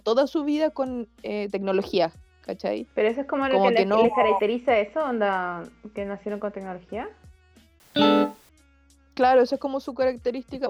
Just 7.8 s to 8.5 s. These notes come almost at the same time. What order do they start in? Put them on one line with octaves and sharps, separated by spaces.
D4 G#3 A4 B3